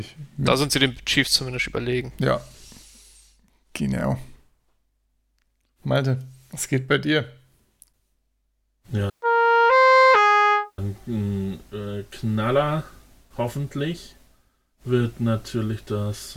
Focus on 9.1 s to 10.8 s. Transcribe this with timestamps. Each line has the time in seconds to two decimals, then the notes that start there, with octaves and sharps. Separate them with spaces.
9.25 A#4
9.70 C5
10.15 G#4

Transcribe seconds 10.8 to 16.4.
ein, ein äh, Knaller, hoffentlich, wird natürlich das